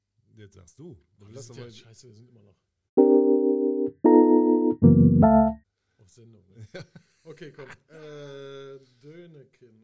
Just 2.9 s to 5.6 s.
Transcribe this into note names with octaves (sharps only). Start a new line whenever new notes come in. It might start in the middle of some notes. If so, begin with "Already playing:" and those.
C4 D4 G4 A#4
B3 D#4 F4 A4 A#5
F#2 C#3 E3 F#3 A#3 B3
C#2 A3 E5 F5 A5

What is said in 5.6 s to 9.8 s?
auf Sendung. Ne? Okay, komm. Äh, Döneken.